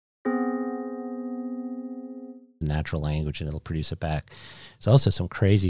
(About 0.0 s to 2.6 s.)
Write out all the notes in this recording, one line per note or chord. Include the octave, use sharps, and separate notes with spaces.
B3 C4 G#4 C5 A#6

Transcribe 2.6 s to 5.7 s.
in natural language and it'll produce it back. There's also some crazy